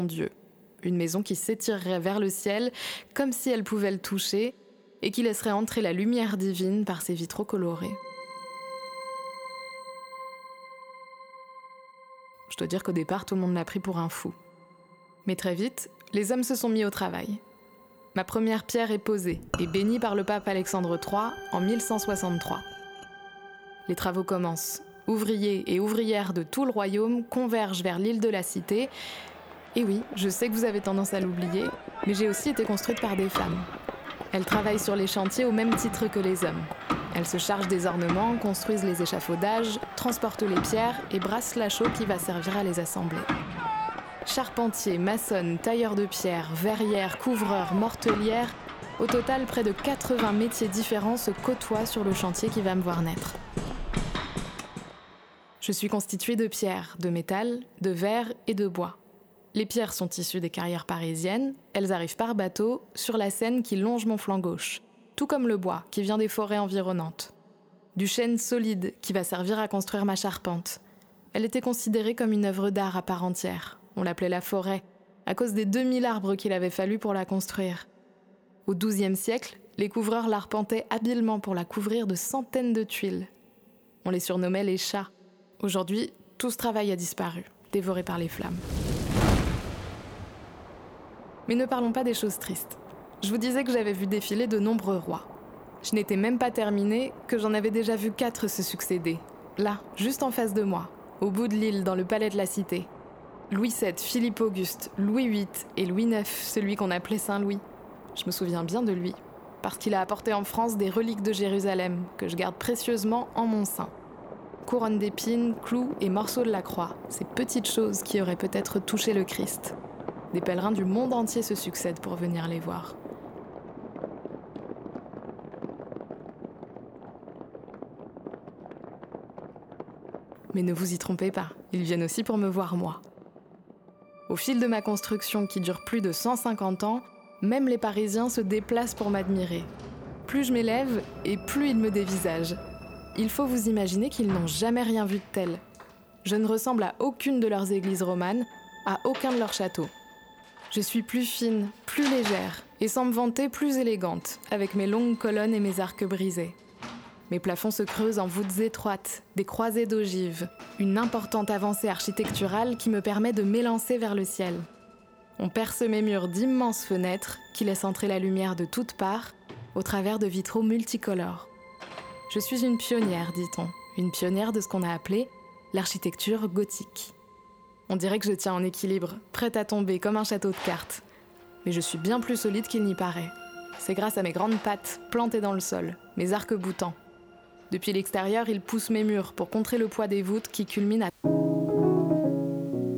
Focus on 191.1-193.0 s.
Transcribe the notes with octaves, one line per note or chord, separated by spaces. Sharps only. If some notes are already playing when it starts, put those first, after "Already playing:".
C#3 E3 D#4
G#4
C#3 E3
F#4
E4
D#4
C#3 E3 C#4
B2 F#3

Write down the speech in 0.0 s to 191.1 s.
Dieu. Une maison qui s'étirerait vers le ciel, comme si elle pouvait le toucher, et qui laisserait entrer la lumière divine par ses vitraux colorés. Je dois dire qu'au départ, tout le monde m'a pris pour un fou. Mais très vite, les hommes se sont mis au travail. Ma première pierre est posée et bénie par le pape Alexandre III en 1163. Les travaux commencent. Ouvriers et ouvrières de tout le royaume convergent vers l'île de la Cité. Et oui, je sais que vous avez tendance à l'oublier, mais j'ai aussi été construite par des femmes. Elles travaillent sur les chantiers au même titre que les hommes. Elles se chargent des ornements, construisent les échafaudages, transportent les pierres et brassent la chaux qui va servir à les assembler. Charpentiers, maçonnes, tailleurs de pierre, verrières, couvreurs, mortelières, au total près de 80 métiers différents se côtoient sur le chantier qui va me voir naître. Je suis constituée de pierres, de métal, de verre et de bois. Les pierres sont issues des carrières parisiennes, elles arrivent par bateau sur la Seine qui longe mon flanc gauche, tout comme le bois qui vient des forêts environnantes. Du chêne solide qui va servir à construire ma charpente. Elle était considérée comme une œuvre d'art à part entière. On l'appelait la forêt, à cause des 2000 arbres qu'il avait fallu pour la construire. Au XIIe siècle, les couvreurs l'arpentaient habilement pour la couvrir de centaines de tuiles. On les surnommait les chats. Aujourd'hui, tout ce travail a disparu, dévoré par les flammes. Mais ne parlons pas des choses tristes. Je vous disais que j'avais vu défiler de nombreux rois. Je n'étais même pas terminée que j'en avais déjà vu quatre se succéder. Là, juste en face de moi, au bout de l'île, dans le palais de la cité. Louis VII, Philippe Auguste, Louis VIII et Louis IX, celui qu'on appelait Saint-Louis. Je me souviens bien de lui, parce qu'il a apporté en France des reliques de Jérusalem que je garde précieusement en mon sein. Couronne d'épines, clous et morceaux de la croix, ces petites choses qui auraient peut-être touché le Christ. Des pèlerins du monde entier se succèdent pour venir les voir. Mais ne vous y trompez pas, ils viennent aussi pour me voir moi. Au fil de ma construction qui dure plus de 150 ans, même les Parisiens se déplacent pour m'admirer. Plus je m'élève et plus ils me dévisagent. Il faut vous imaginer qu'ils n'ont jamais rien vu de tel. Je ne ressemble à aucune de leurs églises romanes, à aucun de leurs châteaux. Je suis plus fine, plus légère, et sans me vanter plus élégante, avec mes longues colonnes et mes arcs brisés. Mes plafonds se creusent en voûtes étroites, des croisées d'ogives, une importante avancée architecturale qui me permet de m'élancer vers le ciel. On perce mes murs d'immenses fenêtres qui laissent entrer la lumière de toutes parts, au travers de vitraux multicolores. Je suis une pionnière, dit-on, une pionnière de ce qu'on a appelé l'architecture gothique. On dirait que je tiens en équilibre, prête à tomber comme un château de cartes. Mais je suis bien plus solide qu'il n'y paraît. C'est grâce à mes grandes pattes plantées dans le sol, mes arcs-boutants. Depuis l'extérieur, ils poussent mes murs pour contrer le poids des voûtes qui culminent à